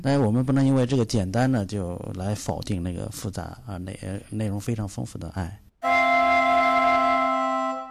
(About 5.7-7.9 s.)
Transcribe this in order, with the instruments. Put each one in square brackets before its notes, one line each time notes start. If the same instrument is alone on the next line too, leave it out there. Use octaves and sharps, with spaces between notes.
[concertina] C4 E5 [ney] F5